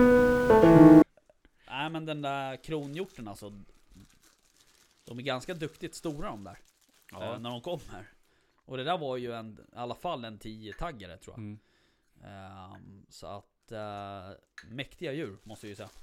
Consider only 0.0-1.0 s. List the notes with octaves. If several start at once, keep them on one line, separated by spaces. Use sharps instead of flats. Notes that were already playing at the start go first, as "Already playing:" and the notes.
Already playing: B3
A3
E3
D#3